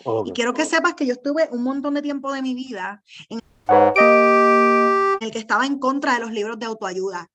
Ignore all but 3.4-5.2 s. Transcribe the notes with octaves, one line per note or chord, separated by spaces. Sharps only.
G#2 B4 C#5 F#5
A#3 G4 D#5 D7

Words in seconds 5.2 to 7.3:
el que estaba en contra de los libros de autoayuda.